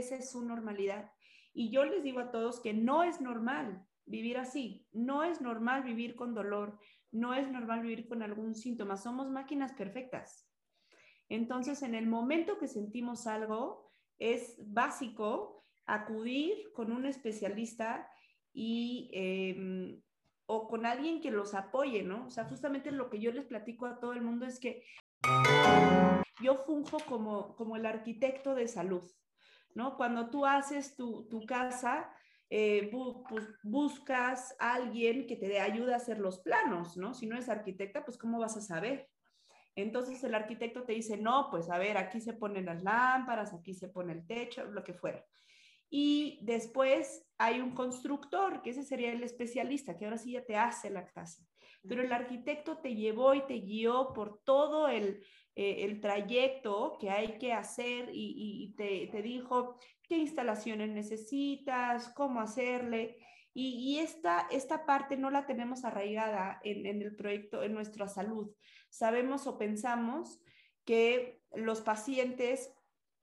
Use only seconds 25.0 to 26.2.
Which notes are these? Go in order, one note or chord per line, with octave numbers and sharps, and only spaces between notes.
C3 D#6 C#7
D3 B4 A5 C7
F2 G#3 G#4 F#5 C6
F#3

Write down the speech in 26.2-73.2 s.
yo funjo como, como el arquitecto de salud, ¿no? Cuando tú haces tu, casa, eh, pues buscas a alguien que te ayude a hacer los planos, ¿no? Si no es arquitecta, pues ¿cómo vas a saber? Entonces el arquitecto te dice, no, pues a ver, aquí se ponen las lámparas, aquí se pone el techo, lo que fuera. Y después hay un constructor, que ese sería el especialista, que ahora sí ya te hace la casa. Pero el arquitecto te llevó y te guió por todo el, eh, trayecto que hay que hacer y, te, dijo qué instalaciones necesitas, cómo hacerle. Y, esta, esta parte no la tenemos arraigada en, en el proyecto, en nuestra salud. Sabemos o pensamos que los pacientes